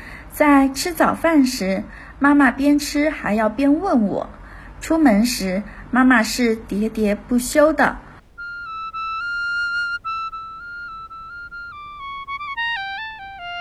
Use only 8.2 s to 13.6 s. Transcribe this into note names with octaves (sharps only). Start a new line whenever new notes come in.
F6
E6
E6
F6
E6
E6
F6
E6
E6
F6
F6
D6
C#6
C#6
D6
C#6
A#5
G5
A5
G5
F5